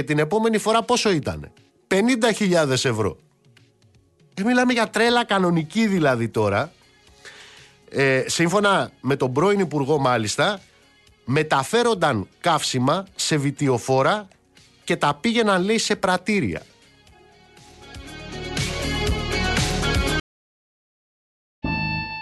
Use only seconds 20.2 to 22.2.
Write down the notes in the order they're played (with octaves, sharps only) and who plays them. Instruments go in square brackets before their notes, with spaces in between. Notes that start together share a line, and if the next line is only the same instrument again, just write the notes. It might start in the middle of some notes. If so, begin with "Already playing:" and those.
[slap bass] G#1 D#2 E3 [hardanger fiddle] A5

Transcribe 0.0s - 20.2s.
την επόμενη φορά πόσο ήταν 50.000 ευρώ. Ε, μιλάμε για τρέλα κανονική δηλαδή τώρα. Ε, σύμφωνα με τον πρώην Υπουργό μάλιστα μεταφέρονταν καύσιμα σε βιτιοφόρα και τα πήγαιναν λέει σε πρατήρια.